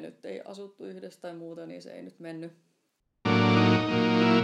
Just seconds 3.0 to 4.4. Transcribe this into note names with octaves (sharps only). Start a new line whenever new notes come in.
A2 F#3 A#3 D4
D#4
A#2 F#3 A#3
E4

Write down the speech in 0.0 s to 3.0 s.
nyt ei asuttu yhdessä tai muuta, niin se ei nyt mennyt,